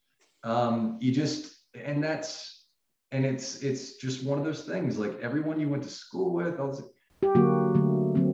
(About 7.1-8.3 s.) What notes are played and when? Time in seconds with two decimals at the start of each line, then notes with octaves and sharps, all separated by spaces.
7.23 G4
7.35 D3 F#3 A#3 F#4
7.74 D3 F#3 A3
8.15 D3 F#3 A#3 C4